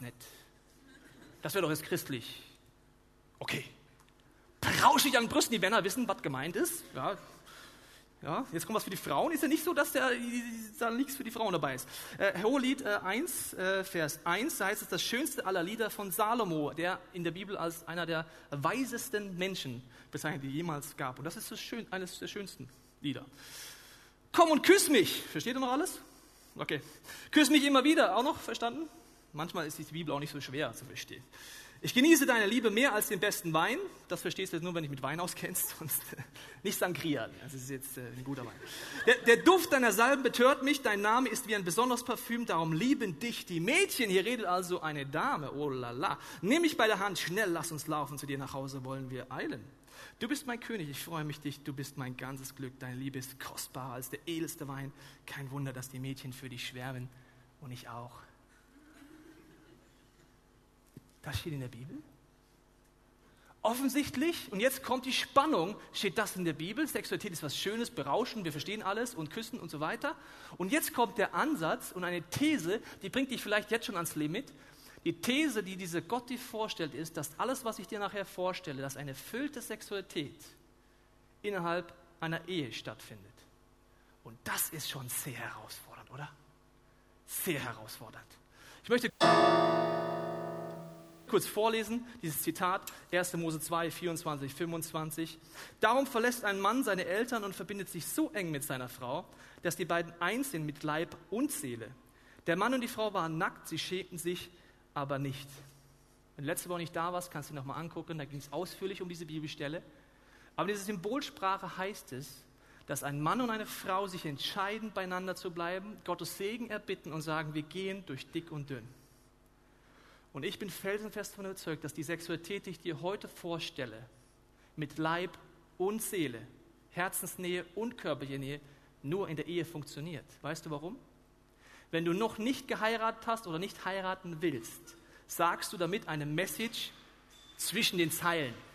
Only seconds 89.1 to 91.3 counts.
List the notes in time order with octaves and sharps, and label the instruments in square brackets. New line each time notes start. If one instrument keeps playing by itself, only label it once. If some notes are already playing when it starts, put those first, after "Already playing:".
[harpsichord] A#2 C#3 E3 B3 C#4 A5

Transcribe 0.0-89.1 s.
nett. Das wäre doch jetzt christlich. Okay. Berausch dich an Brüsten. Die Männer wissen, was gemeint ist. Ja, ja, jetzt kommt was für die Frauen. Ist ja nicht so, dass da, da nichts für die Frauen dabei ist. Äh, Hohelied äh, 1, äh, Vers 1, da heißt es das schönste aller Lieder von Salomo, der in der Bibel als einer der weisesten Menschen bezeichnet, die jemals gab. Und das ist das schön, eines der schönsten Lieder. Komm und küss mich. Versteht ihr noch alles? Okay. Küss mich immer wieder. Auch noch verstanden? Manchmal ist die Bibel auch nicht so schwer zu verstehen. Ich genieße deine Liebe mehr als den besten Wein. Das verstehst du jetzt nur, wenn du mit Wein auskennst, sonst äh, nicht Sangria. Das ist jetzt äh, ein guter Wein. Der, der, Duft deiner Salben betört mich. Dein Name ist wie ein besonderes Parfüm. Darum lieben dich die Mädchen. Hier redet also eine Dame. Oh la la. Nimm mich bei der Hand. Schnell, lass uns laufen. Zu dir nach Hause wollen wir eilen. Du bist mein König. Ich freue mich dich. Du bist mein ganzes Glück. Deine Liebe ist kostbarer als der edelste Wein. Kein Wunder, dass die Mädchen für dich schwärmen. Und ich auch. Das steht in der Bibel. Offensichtlich, und jetzt kommt die Spannung, steht das in der Bibel. Sexualität ist was Schönes, Berauschen, wir verstehen alles und küssen und so weiter. Und jetzt kommt der Ansatz und eine These, die bringt dich vielleicht jetzt schon ans Limit. Die These, die diese Gott dir vorstellt, ist, dass alles, was ich dir nachher vorstelle, dass eine erfüllte Sexualität innerhalb einer Ehe stattfindet. Und das ist schon sehr herausfordernd, oder? Sehr herausfordernd. Ich möchte